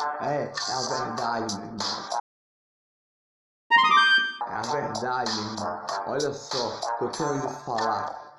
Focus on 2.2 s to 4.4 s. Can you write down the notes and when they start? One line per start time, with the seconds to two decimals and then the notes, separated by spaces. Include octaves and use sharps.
3.71 A#5
3.78 C6
3.84 D#6
3.91 D6
3.97 G6